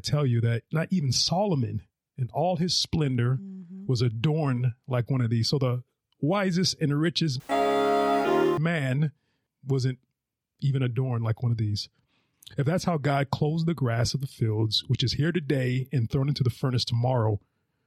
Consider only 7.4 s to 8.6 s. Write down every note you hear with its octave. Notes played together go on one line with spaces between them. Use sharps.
C#3 G#3 C#4 D#4 E5 F5
D#2 F4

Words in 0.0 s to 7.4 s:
tell you that not even Solomon in all his splendor mm-hmm. was adorned like one of these. So the wisest and richest